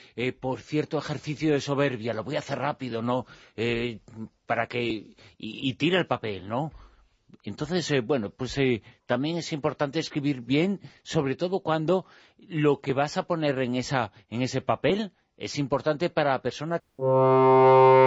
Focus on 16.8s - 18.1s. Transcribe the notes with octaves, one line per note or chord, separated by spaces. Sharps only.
C3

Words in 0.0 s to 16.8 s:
eh, por cierto ejercicio de soberbia. Lo voy a hacer rápido, ¿no? para que y, y tira el papel, ¿no? Entonces, bueno, pues también es importante escribir bien, sobre todo cuando lo que vas a poner en, esa, en ese papel es importante para la persona